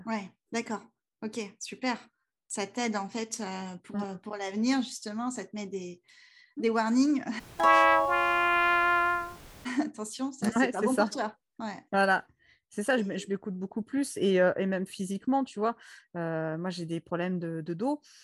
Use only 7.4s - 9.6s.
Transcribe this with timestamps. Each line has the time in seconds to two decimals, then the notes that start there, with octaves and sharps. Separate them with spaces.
7.60 E4 C#5 G#5
8.08 F4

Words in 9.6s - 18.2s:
Attention, ça, c'est pas bon ça. pour toi. Ouais. Voilà. C'est ça, je m'écoute beaucoup plus et, euh, et même physiquement, tu vois. Euh, moi, j'ai des problèmes de, de dos